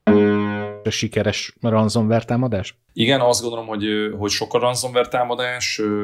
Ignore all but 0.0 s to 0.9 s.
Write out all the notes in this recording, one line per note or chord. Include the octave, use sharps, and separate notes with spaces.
G#2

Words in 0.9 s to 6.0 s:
a sikeres ransomware támadás? Igen, azt gondolom, hogy, hogy sok a ransomware támadás,